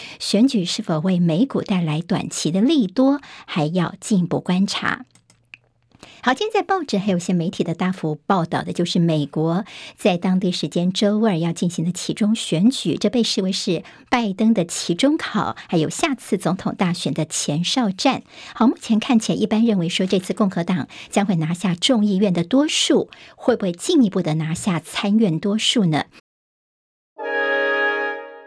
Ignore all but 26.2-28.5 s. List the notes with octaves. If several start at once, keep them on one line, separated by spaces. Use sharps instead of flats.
C#4 D#4 G#4 A#4 G#5